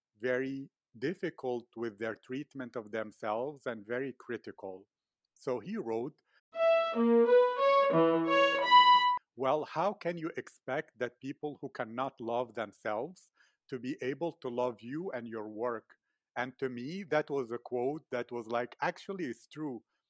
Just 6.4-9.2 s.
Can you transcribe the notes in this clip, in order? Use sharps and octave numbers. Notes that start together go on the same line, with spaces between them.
E5
A#3
B4
C#5
E3
C#5
B5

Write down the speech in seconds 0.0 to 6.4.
very difficult with their treatment of themselves and very critical. So he wrote,